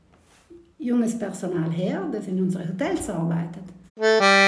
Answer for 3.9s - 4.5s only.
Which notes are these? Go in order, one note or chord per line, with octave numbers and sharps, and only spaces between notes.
A3
G3